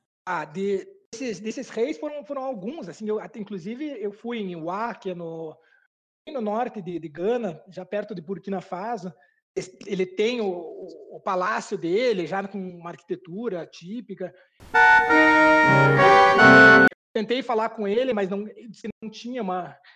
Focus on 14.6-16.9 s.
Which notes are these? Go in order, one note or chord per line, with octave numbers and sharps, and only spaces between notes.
A#4 F#5 A5
D#4 A#4
C#3 G3
G4 B4 C#5
C3 G3 A3 A#3 F#5 F#6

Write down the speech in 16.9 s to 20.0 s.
Tentei falar com ele, mas não, não tinha uma